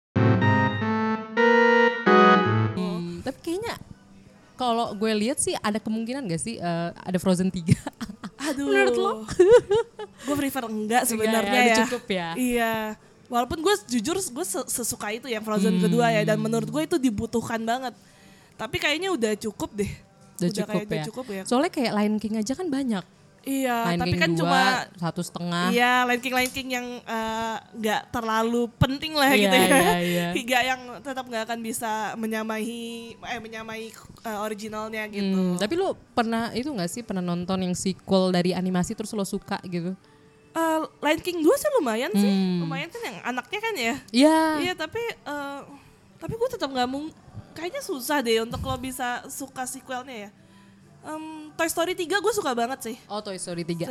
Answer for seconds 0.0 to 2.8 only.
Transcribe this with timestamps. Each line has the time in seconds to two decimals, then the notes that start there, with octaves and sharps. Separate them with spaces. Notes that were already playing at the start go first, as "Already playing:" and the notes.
0.16 F#2 A2 C3
0.41 G#2 C3 A#5
0.81 A3
1.37 A#3 A#4 B4
2.06 F#3 G#3 D#4 F#4 G#4 B4
2.45 A2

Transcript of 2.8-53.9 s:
Hmm, tapi kayaknya kalau gue lihat sih ada kemungkinan gak sih eh, ada Frozen 3 Aduh. Menurut lo? gue prefer enggak sebenarnya ya, ya. cukup ya. Iya. Walaupun gue jujur gue se- sesuka itu yang Frozen kedua ya dan menurut gue itu dibutuhkan banget. Tapi kayaknya udah cukup deh. udah cukup kayak udah ya. cukup ya. Soalnya kayak Lion King aja kan banyak. Iya, Lion tapi King kan 2, cuma satu setengah. Iya, Lion King Lion King yang eh, nggak terlalu penting lah Iya, gitu ya. iya, iya. Hingga yang tetap nggak akan bisa menyamai eh menyamai eh, originalnya gitu. Hmm, tapi lu pernah itu gak sih pernah nonton yang sequel dari animasi terus lo suka gitu? Eh, Lion King 2 sih lumayan sih. Hmm. Lumayan kan yang anaknya kan ya. Iya. Iya tapi eh, tapi gue tetap nggak mau kayaknya susah deh untuk lo bisa suka sequelnya ya. Em, Toy Story 3 gue suka banget sih. Oh Toy Story 3.